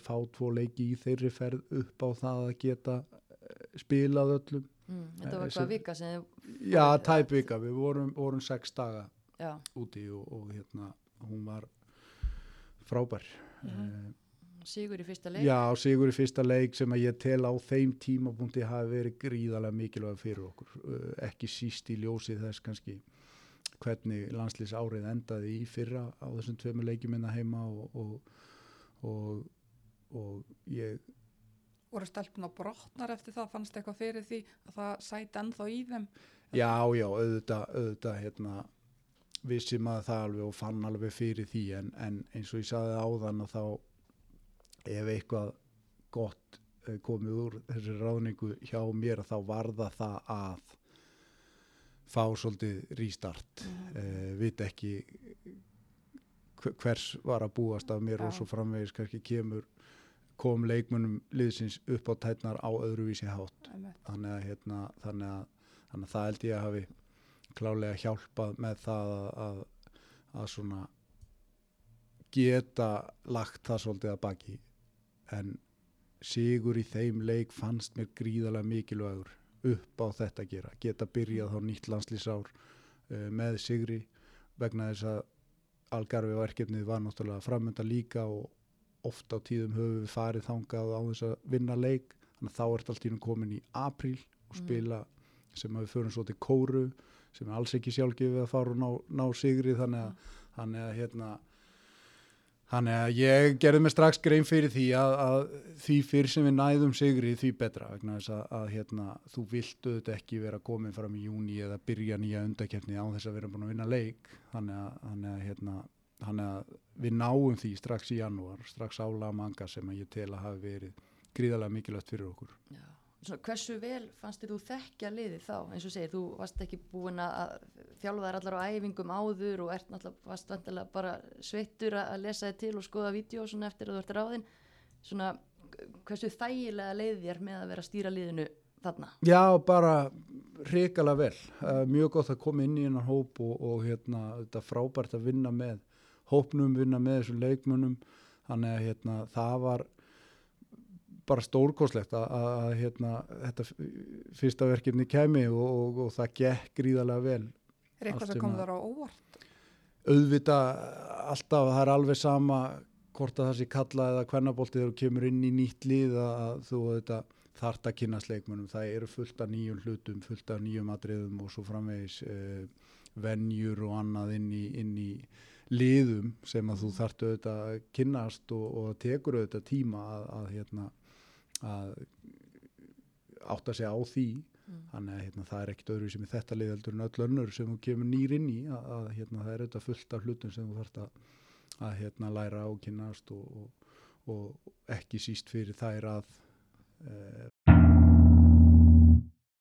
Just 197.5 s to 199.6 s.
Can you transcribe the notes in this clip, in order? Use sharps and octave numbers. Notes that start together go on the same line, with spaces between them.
E2 A#2 C#4 D4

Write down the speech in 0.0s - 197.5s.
fá tvo leiki í þeirri ferð upp á það að geta eh, spilað öllum. Mm, þetta var Eh, eitthvað sem- vika sem já, tæp vika, við vorum, vorum sex daga já, úti og, og hérna hún var frábær. Mm sigur í fyrsta leik já, sigur í fyrsta leik sem að ég tel á þeim tímapunkti hafi verið gríðarlega mikilvæg fyrir okkur Uh, ekki síst í ljósi þess kannski hvernig landslýs árið endaði í fyrra á þessum tveimur leikjum minna heima og, og, og, og ég voru stelpun á brotnar eftir það, fannst eitthvað fyrir því að það sæti ennþá í þeim. Já, já, auðvitað, auðvitað hérna, vissi maður það alveg og fann alveg fyrir því en, en eins og ég saði áðan að þá ef eitthvað gott eh, komið úr þessi ráðningu hjá mér þá var það að fá svolítið rístart Mhm. eh, vit ekki hver- hvers var að búast af mér Já. og svo framvegis kannski kemur kom leikmunum liðsins upp á tætnar á öðruvísi hátt þannig að, hérna, þannig að, þannig að það held ég að hafi klálega hjálpað með það að, að, að svona geta lagt það svolítið að baki en sigur í þeim leik fannst mér gríðarlega mikilvægur upp á þetta að gera. Geta byrjað þá nýtt landslýsár uh, með sigri vegna þess að algarfi verkefnið var náttúrulega framönda líka og oft á tíðum höfum við farið þangað á þess að vinna leik. Þannig að þá ert allt í hún komin í apríl og Mm. spila sem að við förum svo til kóru sem er alls ekki sjálfgefið að fara og ná, ná sigri. Þannig að, þannig að hérna Þannig að ég gerði mig strax grein fyrir því að, að því fyrr sem við næðum sigri því betra vegna þess að, að hérna, þú vilt auðvitað ekki vera komin fram í júni eða byrja nýja undakefni á þess að vera búin að vinna leik þannig að, þannig að, hérna, við náum því strax í janúar strax ála manga sem ég tel að hafi verið gríðarlega mikilvægt fyrir okkur. Já. Svona, hversu vel fannst þér þú þekkja liðið þá eins og segir, þú varst ekki búin að þjálfa þær allar á æfingum áður og ert náttúrulega bara sveittur að lesa þið til og skoða vídeo eftir að þú ert ráðinn svona, hversu þægilega leið þér með að vera að stýra liðinu þarna Já, bara hrikalega vel. Uh, mjög gott að koma inn í hennar hóp og, og hérna, þetta frábært að vinna með hópnum, vinna með þessum leikmunum. Þannig að hérna, það var bara stórkoslegt að, að, að hérna, þetta fyrsta verkefni kemi og, og, og það gekk gríðarlega vel. Er eitthvað sem sem kom þar á óvart? Auðvita alltaf, það er alveg sama hvort að það sé kalla eða hvernabolti þegar þú kemur inn í nýtt lið að þú þetta þart að kynast leikmunum. Það eru fullt af nýjum hlutum, fullt af nýjum atriðum og svo framvegis uh, venjur og annað inn í, inn í liðum sem að þú þart auðvitað að kynnast og, og tekur auðvitað tíma að, að, hérna, að átta sig á því. Þannig að hérna, það er ekkit öðru sem í þetta lið heldur en öll önnur sem þú kemur nýr inn í að, að hérna, það er auðvitað fullt af hlutum sem þú þarft að, að hérna, læra og kynnast og, og, og ekki síst fyrir þær að uh,